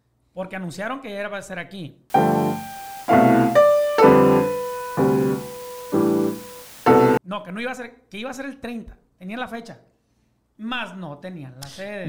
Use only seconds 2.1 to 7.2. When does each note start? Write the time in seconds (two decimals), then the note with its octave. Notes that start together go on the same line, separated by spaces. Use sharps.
2.14 G2 D3 F3 A3 G5
3.08 C2 B2 A3 E4 F5
3.55 D5
3.98 A4
4.02 F2 D3 G3 D4 B4
4.97 D2 C3 G3
5.92 A2 E3 G3 D4
6.86 C2 B2 B3 A4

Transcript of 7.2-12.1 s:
No, que no iba a ser... Que iba a ser el 30. Tenían la fecha. Más no tenían la sede.